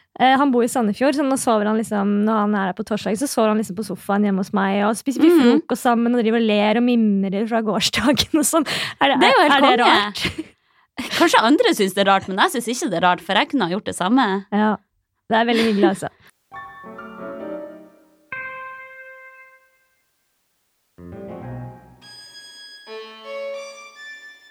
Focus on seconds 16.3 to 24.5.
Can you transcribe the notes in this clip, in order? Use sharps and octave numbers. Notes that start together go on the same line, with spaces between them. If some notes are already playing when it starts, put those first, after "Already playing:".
G5 C#6 A6
F#3 A3
D6 F6
F#3 A3 C#4 E4
D#4 G4 D5
C5
F2
A2 G3
F3 G#3 C4 F#4
B1 G5 G#5 A#5
G#6
A3
C#5
D6
A6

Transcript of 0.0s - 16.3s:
han bor i Sandefjord, så nå sover han liksom, når han er her på torsdag, så sover han liksom på sofaen hjemme hos meg, og spiser vi Mhm. frokost sammen og driver og ler og mimrer fra gårsdagen og sånn. Er Det er er det rart? Kanskje andre syns det er rart, men jeg syns ikke det er rart, for jeg kunne ha gjort det samme. Ja. Det er veldig hyggelig, altså.